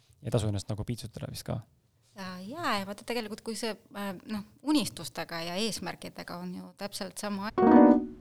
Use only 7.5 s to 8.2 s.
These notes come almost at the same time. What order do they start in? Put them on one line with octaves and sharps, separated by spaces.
F#4 A#3 D#4 B3 D4